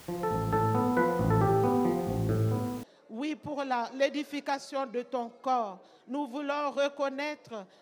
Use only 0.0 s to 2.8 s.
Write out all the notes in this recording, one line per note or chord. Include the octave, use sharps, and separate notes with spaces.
F3
A4
A1
A2 A4
B3
F3 B4
A1
A4
A2 G4
B3
F3
A1
A2
B3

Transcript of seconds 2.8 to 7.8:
Oui, pour l'édification de ton corps. Nous voulons reconnaître